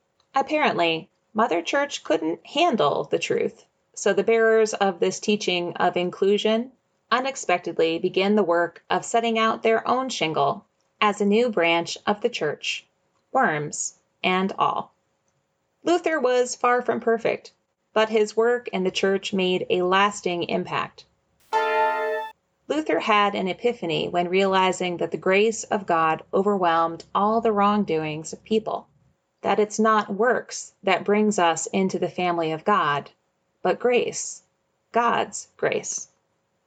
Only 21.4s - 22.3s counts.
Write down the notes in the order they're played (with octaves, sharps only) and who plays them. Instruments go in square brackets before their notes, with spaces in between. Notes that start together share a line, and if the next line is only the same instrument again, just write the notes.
[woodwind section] G#3 C4 D#5 [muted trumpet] F4 [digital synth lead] A4 [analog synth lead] A5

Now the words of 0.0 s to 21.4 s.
Apparently, Mother Church couldn't handle the truth, so the bearers of this teaching of inclusion unexpectedly begin the work of setting out their own shingle as a new branch of the church, worms and all. Luther was far from perfect, but his work in the church made a lasting impact.